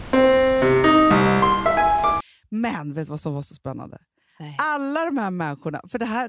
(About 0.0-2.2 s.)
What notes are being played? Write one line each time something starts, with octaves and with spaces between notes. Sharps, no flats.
C4
C3
D#4
C2
C6
E5
G#5
D6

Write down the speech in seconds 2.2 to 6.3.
Men vet du vad som var så spännande? Nej. alla de här människorna, för det här,